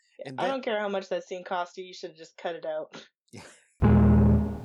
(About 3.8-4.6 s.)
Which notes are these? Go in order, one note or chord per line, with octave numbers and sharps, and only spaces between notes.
D#2 A#2 G#3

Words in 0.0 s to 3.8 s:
and I don't care how much that scene cost you. You should have just cut it out.